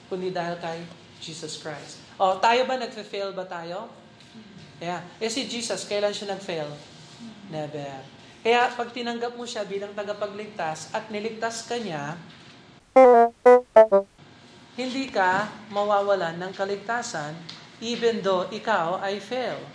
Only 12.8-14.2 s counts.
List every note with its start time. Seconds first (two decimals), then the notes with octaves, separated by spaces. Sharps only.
12.96 C4
13.05 B3
13.14 A#3
13.46 B3
13.76 A3
13.92 G3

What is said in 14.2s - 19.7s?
hindi ka mawawalan ng kaligtasan even though ikaw ay fail,